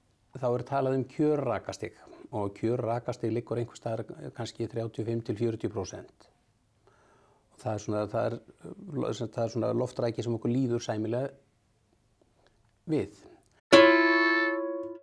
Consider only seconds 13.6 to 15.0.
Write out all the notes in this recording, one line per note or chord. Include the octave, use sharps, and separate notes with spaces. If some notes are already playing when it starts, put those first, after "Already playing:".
E4 F4 A4 C#5